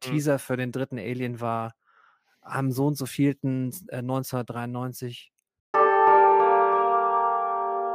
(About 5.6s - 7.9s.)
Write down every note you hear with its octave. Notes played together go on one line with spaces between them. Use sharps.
G3 A4
G3 A#4
A#3
A#3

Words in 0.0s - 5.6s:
Teaser für den dritten Alien war, am so und so vielten äh, 1993